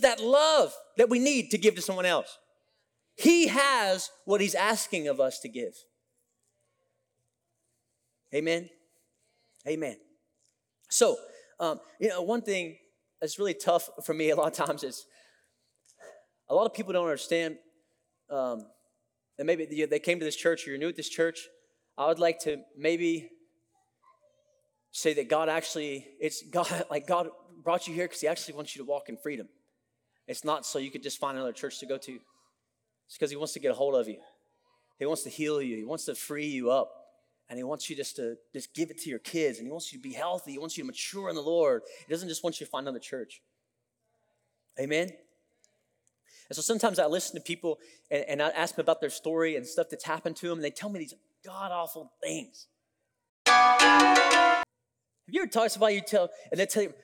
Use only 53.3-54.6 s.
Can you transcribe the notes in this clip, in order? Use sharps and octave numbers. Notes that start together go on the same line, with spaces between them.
B3 F#5 G#5 D6
D4 F4 G#4 B4
F#4
F4 B4 C#5
E4 F4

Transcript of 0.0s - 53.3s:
that love that we need to give to someone else. He has what He's asking of us to give. Amen. Amen. So, um, you know, one thing that's really tough for me a lot of times is a lot of people don't understand, um, and maybe they came to this church or you're new at this church. I would like to maybe say that God actually, it's God, like God brought you here because He actually wants you to walk in freedom. It's not so you could just find another church to go to. It's because He wants to get a hold of you. He wants to heal you. He wants to free you up. And he wants you just to just give it to your kids. And he wants you to be healthy. He wants you to mature in the Lord. He doesn't just want you to find another church. Amen. And so sometimes I listen to people and, and I ask them about their story and stuff that's happened to them, and they tell me these god awful things.